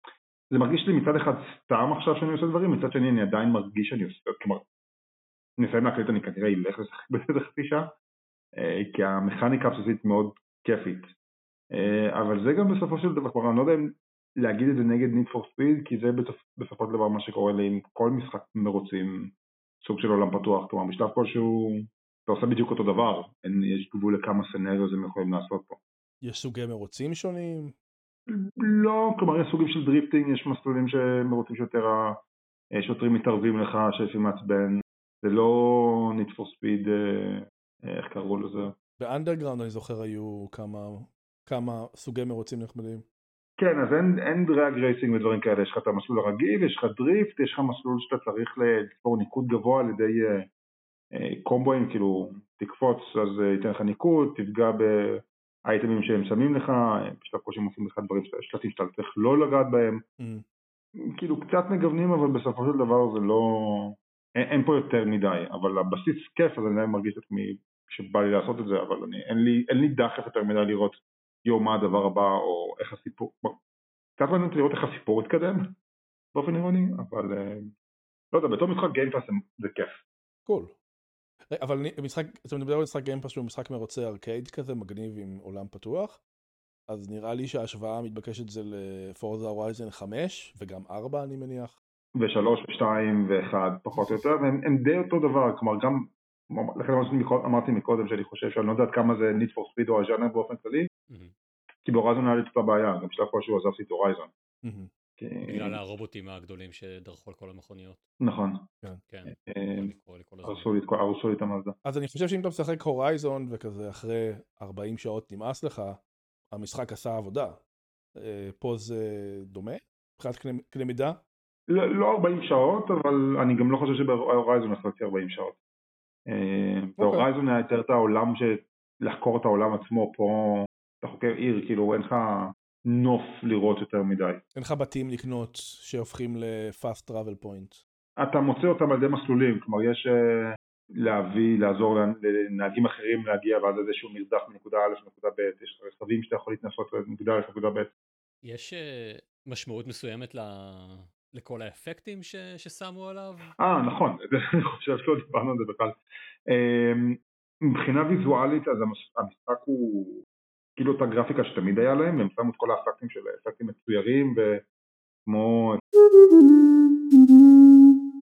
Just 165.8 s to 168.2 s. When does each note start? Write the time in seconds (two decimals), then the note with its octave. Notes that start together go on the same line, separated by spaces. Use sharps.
165.94 G#4
166.12 G4
166.30 E4
166.41 C#4
166.49 D4
167.11 C#4
167.16 C4
167.28 C4
167.40 C#4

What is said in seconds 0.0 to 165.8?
זה מרגיש לי מצד אחד סתם עכשיו שאני עושה דברים, מצד שני אני עדיין מרגיש שאני עושה, כלומר, נסיים להקליט אני כנראה אלך לשחק בזה חצי שעה, כי המכניקה הבסיסית מאוד כיפית, אבל זה גם בסופו של דבר, אני לא יודע אם להגיד את זה נגד Need for Speed, כי זה בסופו של דבר מה שקורה לי עם כל משחק מרוצים, סוג של עולם פתוח, כלומר בשלב כלשהו אתה עושה בדיוק אותו דבר, אין, יש גבול לכמה scenery הם יכולים לעשות פה. יש סוגי מרוצים שונים? לא, כלומר יש סוגים של drifting, יש מסלולים שמרוצים שיותר השוטרים מתערבים לך, שלפעמים מעצבן, זה לא need for speed, איך קראו לזה? ב Underground אני זוכר היו כמה, כמה סוגי מרוצים נחמדים. כן, אז אין, אין drag racing ודברים כאלה, יש לך את המסלול הרגיל, יש לך drift, יש לך מסלול שאתה צריך לצבור ניקוד גבוה על ידי uh, uh, קומבואים, כאילו תקפוץ אז uh, ייתן לך ניקוד, תפגע באייטמים שהם שמים לך, בשלב כלשהם עושים לך דברים, שלטים שאתה צריך לא לגעת בהם, mm. כאילו קצת מגוונים אבל בסופו של דבר זה לא, אין, אין פה יותר מדי, אבל הבסיס כיף אז אני מרגיש את עצמי שבא לי לעשות את זה, אבל אני, אין, לי, אין לי דחף יותר מדי לראות יום מה הדבר הבא או איך הסיפור, קצת מעניין אותי לראות איך הסיפור יתקדם באופן עירוני, אבל אה, לא יודע, בתור משחק Game Pass זה כיף. Cool. אבל משחק, אתה מדבר על משחק Game Pass שהוא משחק מרוצי ארקייד כזה, מגניב עם עולם פתוח, אז נראה לי שההשוואה המתבקשת זה ל Forza Horizon 5 וגם 4 אני מניח. ושלוש ושתיים ואחד פחות או יותר, והם הם די אותו דבר, כלומר גם, לכן אמרתי מקודם שאני חושב שאני לא יודע כמה זה need for speed או הז'אנר באופן כללי, כי בהורייזון היה לי אותה בעיה, גם בשלב כלשהו עזבתי את הורייזון. בגלל הרובוטים הגדולים שדרכו על כל המכוניות. נכון. כן. כן. אה, הרסו לי את המאזדה. אז אני חושב שאם אתה משחק הורייזון וכזה אחרי 40 שעות נמאס לך, המשחק עשה עבודה. אה, פה זה דומה? מבחינת קנה מידה? לא 40 לא שעות, אבל אני גם לא חושב שבהורייזון עשיתי 40 שעות. אה, אוקיי. בהורייזון היה יותר את העולם, לחקור את העולם עצמו, פה אתה חוקר עיר, כאילו אין לך נוף לראות יותר מדי. אין לך בתים לקנות שהופכים ל-fast travel point. אתה מוצא אותם על ידי מסלולים, כלומר יש uh, להביא, לעזור לנהגים אחרים להגיע ואז איזשהו מרדף מנקודה א' לנקודה ב', יש רכבים שאתה יכול להתנסות לנקודה א' לנקודה ב'. יש uh, משמעות מסוימת ל... לכל האפקטים ש... ששמו עליו? אה נכון, אני חושב שלא דיברנו על זה בכלל. Uh, מבחינה ויזואלית אז המשחק הוא כאילו אותה גרפיקה שתמיד היה להם, הם שמו את כל האפקטים של אפקטים מצוירים וכמו